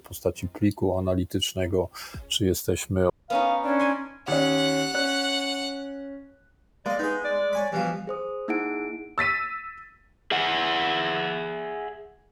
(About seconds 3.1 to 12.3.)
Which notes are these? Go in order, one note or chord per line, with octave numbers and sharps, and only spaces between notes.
B3 C#4 D#4 F5
C#4 D4
D5 G#5 C6
D#2 C#4 F#5
C#4 F#6
G#3 A#3 D5 D#5
B3 D#4 G#4
D5
C#5 G#5 B5
G2 B2 E3 F3
G#4 C5 D#6
A#3 D#4 E4 G#4 F#5 D7
E6 A6 B6 D#7
G#4 E5 F#5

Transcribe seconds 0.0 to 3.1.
w postaci pliku analitycznego, czy jesteśmy